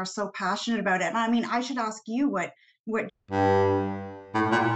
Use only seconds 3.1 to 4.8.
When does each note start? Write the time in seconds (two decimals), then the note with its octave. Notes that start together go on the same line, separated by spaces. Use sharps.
3.31 G2
4.34 A2
4.52 A#2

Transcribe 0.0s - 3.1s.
are so passionate about it. And I mean, I should ask you what what